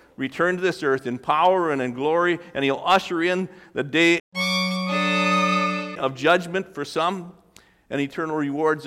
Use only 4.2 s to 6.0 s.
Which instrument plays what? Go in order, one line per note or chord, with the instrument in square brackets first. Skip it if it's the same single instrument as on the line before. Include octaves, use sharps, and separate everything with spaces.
[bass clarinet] F#3 [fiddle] C#6 D6
[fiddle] D4 A4 [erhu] D#6